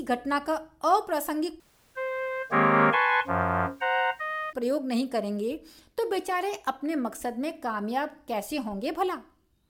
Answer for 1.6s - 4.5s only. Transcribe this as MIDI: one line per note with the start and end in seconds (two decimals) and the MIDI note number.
1.96 2.42 72
2.51 2.89 51
2.51 2.89 56
2.51 2.89 58
2.51 2.89 60
2.51 2.89 67
2.51 2.89 73
2.93 3.20 71
2.93 3.20 80
2.93 3.20 81
2.93 3.20 84
2.93 3.20 85
3.27 3.65 42
3.27 3.65 53
3.81 4.10 72
3.81 4.10 78
3.81 4.10 82
4.20 4.49 75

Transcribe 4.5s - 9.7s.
प्रयोग नहीं करेंगे तो बेचारे अपने मकसद में कामयाब कैसे होंगे भला?